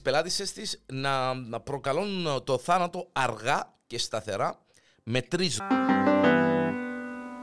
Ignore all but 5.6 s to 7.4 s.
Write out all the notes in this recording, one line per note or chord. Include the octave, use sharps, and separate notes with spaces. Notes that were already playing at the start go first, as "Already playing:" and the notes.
Already playing: G3
C4
G2 C4
D4
E3 B3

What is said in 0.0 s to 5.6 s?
πελάτησες της να, να προκαλούν το θάνατο αργά και σταθερά με τρεις